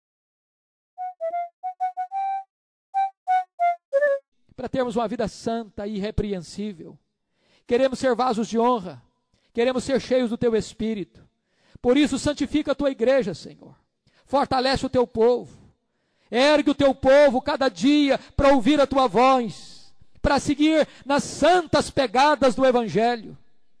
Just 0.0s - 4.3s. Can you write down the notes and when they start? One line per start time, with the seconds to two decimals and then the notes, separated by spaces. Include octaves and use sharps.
0.98 F#5
1.21 E5
1.32 F5
1.64 F#5
1.80 F#5
1.97 F#5
2.12 G5
2.95 G5
3.28 F#5
3.60 F5
3.93 C#5
4.00 D5
4.07 C#5